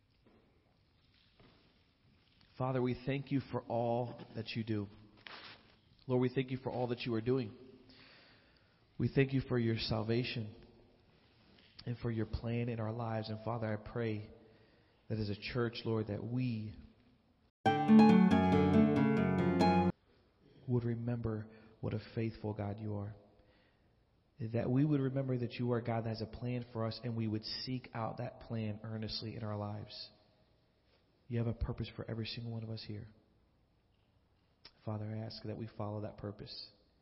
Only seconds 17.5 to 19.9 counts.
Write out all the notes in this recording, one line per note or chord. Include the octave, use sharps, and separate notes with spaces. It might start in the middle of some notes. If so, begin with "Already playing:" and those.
D3 G5
A3
G#5
F#3
F#2 G#5
D3
A3
C#3
F#2
F3
F#2 G#5